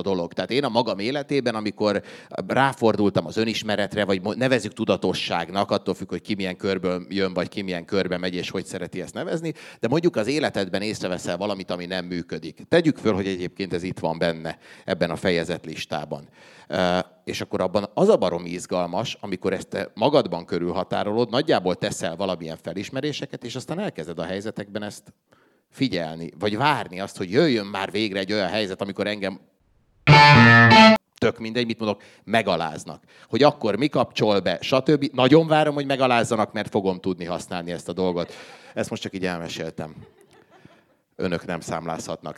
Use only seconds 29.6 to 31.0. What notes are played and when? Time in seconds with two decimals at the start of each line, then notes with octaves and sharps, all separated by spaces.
30.09 D3 A4
30.35 A#2
30.72 A3 A4